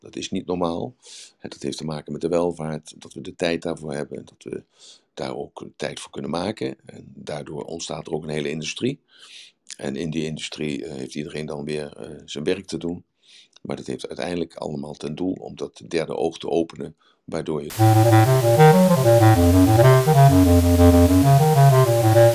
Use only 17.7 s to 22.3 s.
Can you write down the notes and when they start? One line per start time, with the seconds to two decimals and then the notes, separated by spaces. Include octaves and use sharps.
17.79 A2
17.94 A2
18.04 A#2
18.10 A2
18.26 C3
18.41 A#2
18.57 D#3
18.73 F#3
18.89 F3
18.96 C3
19.04 A#2
19.20 A2
19.36 F2
19.52 F#2
19.66 A2
19.77 A#2
19.83 C3
20.07 D#3
20.14 C#3
20.30 F#2
20.45 F2
20.61 F2
20.77 F2
20.92 F2
21.08 F#2
21.23 C#3
21.39 D#3
21.55 C#3
21.71 C3
21.86 A#2
22.02 A2
22.14 A#2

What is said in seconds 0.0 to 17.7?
Dat is niet normaal. Dat heeft te maken met de welvaart, dat we de tijd daarvoor hebben, dat we daar ook tijd voor kunnen maken. En daardoor ontstaat er ook een hele industrie. En in die industrie eh, heeft iedereen dan weer eh, zijn werk te doen. Maar dat heeft uiteindelijk allemaal ten doel om dat derde oog te openen, waardoor je